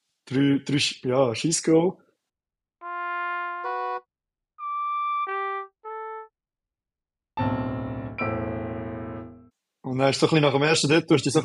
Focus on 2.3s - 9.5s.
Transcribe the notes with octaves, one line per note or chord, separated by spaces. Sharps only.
F4
F#4 B4
D6
G4
A4
D1 B1 C4 A5
E1 A2 C5 E6 D7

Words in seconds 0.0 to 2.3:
drei, drei, ja, Scheissgoal.